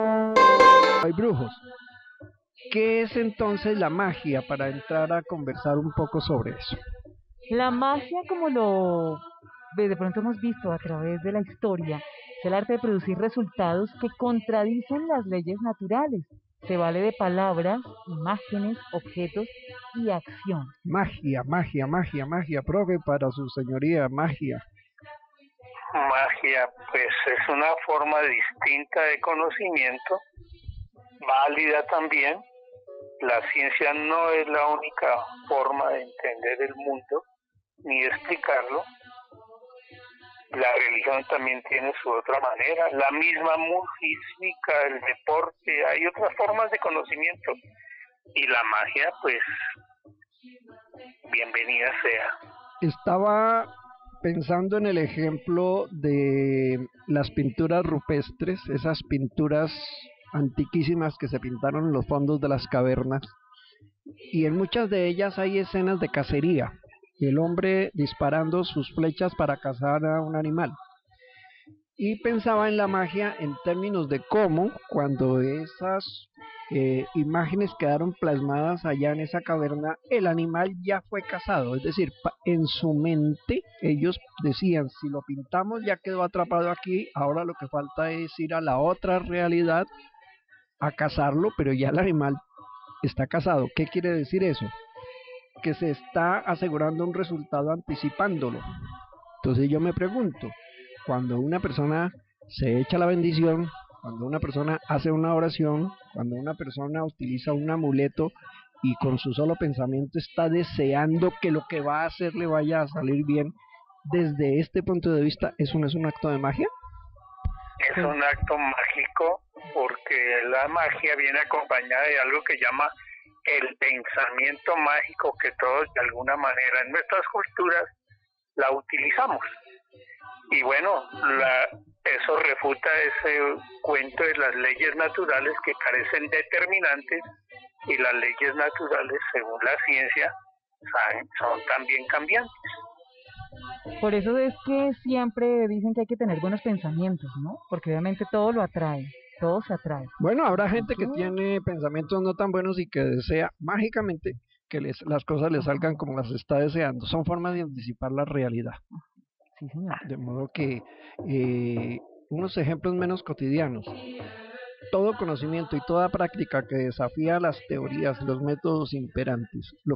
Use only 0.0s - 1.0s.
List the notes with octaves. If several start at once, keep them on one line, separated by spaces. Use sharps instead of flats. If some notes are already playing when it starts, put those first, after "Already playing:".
Already playing: A3
G3 C5
C5
A4